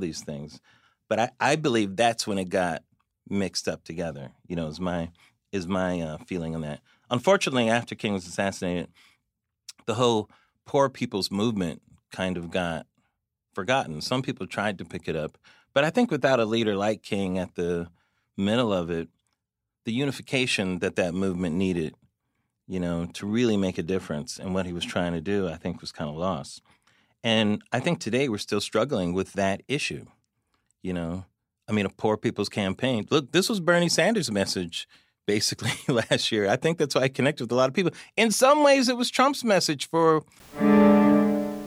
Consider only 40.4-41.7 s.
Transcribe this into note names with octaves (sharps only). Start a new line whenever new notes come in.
D3 G#3 D4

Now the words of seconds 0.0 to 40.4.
these things. But I, I believe that's when it got mixed up together. You know, is my is my uh, feeling on that. Unfortunately, after King was assassinated, the whole poor people's movement kind of got forgotten. Some people tried to pick it up, but I think without a leader like King at the middle of it, the unification that that movement needed, you know, to really make a difference And what he was trying to do, I think was kind of lost. And I think today we're still struggling with that issue. You know, I mean, a poor people's campaign. Look, this was Bernie Sanders' message basically last year. I think that's why I connected with a lot of people. In some ways, it was Trump's message for